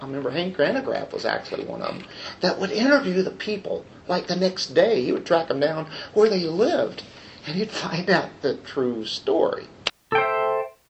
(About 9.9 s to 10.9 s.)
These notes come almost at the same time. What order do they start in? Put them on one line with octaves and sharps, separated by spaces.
A4 G5 C5 E5